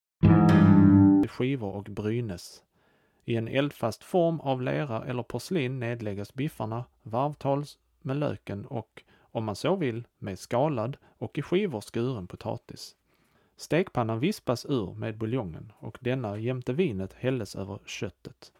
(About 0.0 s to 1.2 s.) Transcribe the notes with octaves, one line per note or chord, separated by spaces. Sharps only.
G#2 E3
G2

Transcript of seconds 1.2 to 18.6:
i skivor och brynes. I en eldfast form av lera eller porslin nedläggas biffarna varvtals med löken och, om man så vill, med skalad och i skivor skuren potatis. Stekpannan vispas ur med buljongen och denna jämte vinet hälles över köttet.